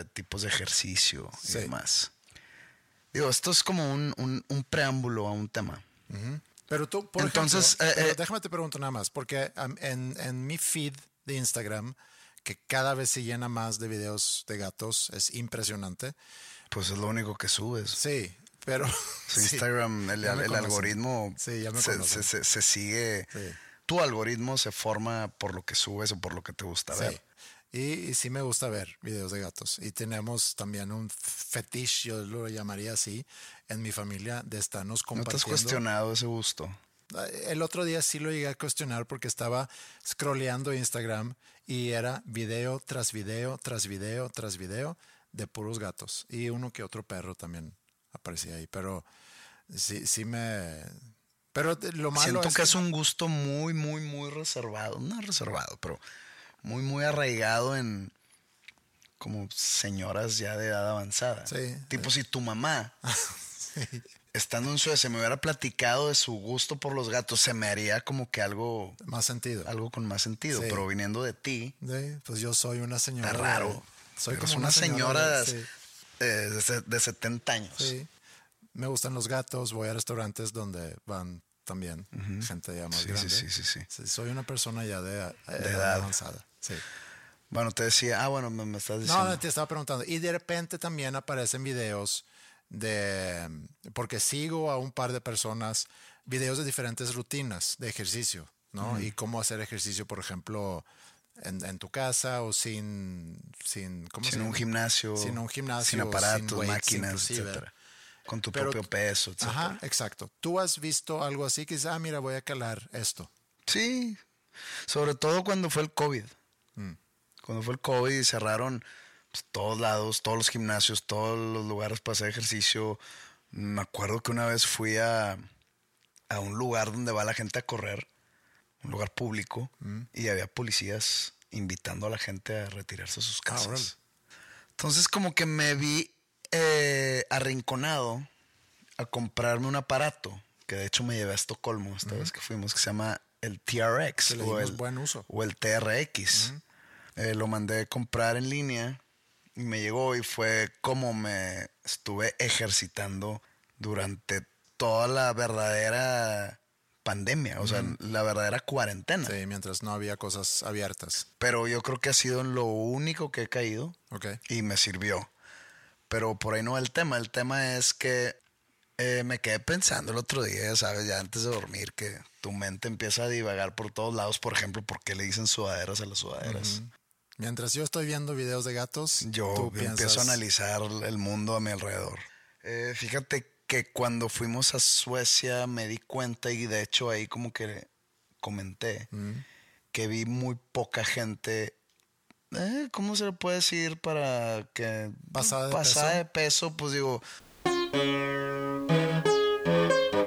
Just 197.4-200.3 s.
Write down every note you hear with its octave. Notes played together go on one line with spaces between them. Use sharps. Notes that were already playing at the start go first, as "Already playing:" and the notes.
F4
C#3
D#3
G#4
E2
C5
G2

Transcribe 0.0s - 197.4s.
tipos de ejercicio y Sí. demás. Digo, esto es como un, un- un preámbulo a un tema. Pero tú, por Entonces, ejemplo, eh, eh, déjame te pregunto nada más, porque en, en mi feed de Instagram, que cada vez se llena más de videos de gatos, es impresionante. Pues es lo único que subes. Sí, pero... Sí, Instagram, el, algoritmo Sí, ya me se, se- se- se sigue. Sí. Tu algoritmo se forma por lo que subes o por lo que te gusta ver. Y, y sí me gusta ver videos de gatos. Y tenemos también un fetiche, yo lo llamaría así, en mi familia de estarnos ¿No te has compartiendo. cuestionado ese gusto? El otro día sí lo llegué a cuestionar porque estaba scrolleando Instagram y era video tras video, tras video, tras video de puros gatos. Y uno que otro perro también aparecía ahí. Pero sí, sí me... Pero lo malo Siento es que es un gusto muy, muy, muy reservado. No reservado, pero muy, muy arraigado en como señoras ya de edad avanzada. Sí. Tipo, si tu mamá, estando en Suecia, me hubiera platicado de su gusto por los gatos, se me haría como que algo, Más sentido. algo con más sentido. Pero viniendo de ti, Sí, pues yo soy una señora. está de- raro. Soy Eres como una señora sí, eh, de, de 70 años. sí. Me gustan los gatos, voy a restaurantes donde van también gente ya más Sí, sí, grande. sí, sí, sí. Soy una persona ya de, eh, edad. avanzada. Sí. Bueno, te decía, ah, bueno, me, me estás diciendo. no, te estaba preguntando. Y de repente también aparecen videos de, porque sigo a un par de personas, videos de diferentes rutinas de ejercicio, ¿no? Y cómo hacer ejercicio, por ejemplo, en, en tu casa o sin, sin, ¿cómo se sin un gimnasio, Sin un gimnasio. sin aparatos, weights, máquinas, etcétera. Con tu Pero- propio peso, etcétera. Ajá, exacto. ¿Tú has visto algo así que dices, ah, mira, voy a calar esto? Sí, sobre todo cuando fue el COVID. Mm. Cuando fue el COVID y cerraron pues, todos lados, todos los gimnasios, todos los lugares para hacer ejercicio. Me acuerdo que una vez fui a, a un lugar donde va la gente a correr, un lugar público, Mm. y había policías invitando a la gente a retirarse a sus Ah, casas. Entonces como que me vi eh, arrinconado a comprarme un aparato, que de hecho me llevé a Estocolmo esta vez que fuimos, que se llama el TRX Que le o el, buen uso. o el TRX. Eh, lo mandé a comprar en línea y me llegó y fue como me estuve ejercitando durante toda la verdadera pandemia, o sea, la verdadera cuarentena. Sí, mientras no había cosas abiertas. Pero yo creo que ha sido lo único que he caído Ok. y me sirvió. Pero por ahí no el tema. El tema es que eh, me quedé pensando el otro día, sabes, ya antes de dormir, que tu mente empieza a divagar por todos lados. Por ejemplo, ¿por qué le dicen sudaderas a las sudaderas? Mientras yo estoy viendo videos de gatos, Yo empiezo a analizar el mundo a mi alrededor. Eh, fíjate que cuando fuimos a Suecia me di cuenta y de hecho ahí como que comenté que vi muy poca gente. eh, ¿Cómo se le puede decir para que Pasada de pasada peso. de peso? Pues digo,